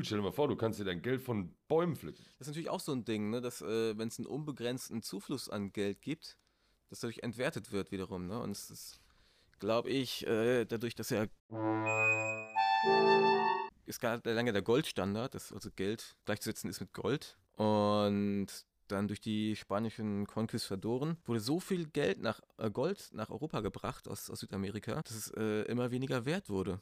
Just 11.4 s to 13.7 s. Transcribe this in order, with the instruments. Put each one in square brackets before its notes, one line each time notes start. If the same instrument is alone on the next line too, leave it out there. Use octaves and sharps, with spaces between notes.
[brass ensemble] A2
[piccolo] D#7
[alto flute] G5 [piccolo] A5
[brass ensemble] C#3 E3 A3 [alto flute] G4
[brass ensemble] F#4 A#5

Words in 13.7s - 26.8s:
ist gar lange der Goldstandard, dass also Geld gleichzusetzen ist mit Gold. Und dann durch die spanischen Konquistadoren wurde so viel Geld nach äh, Gold nach Europa gebracht aus, aus Südamerika, dass es äh, immer weniger wert wurde.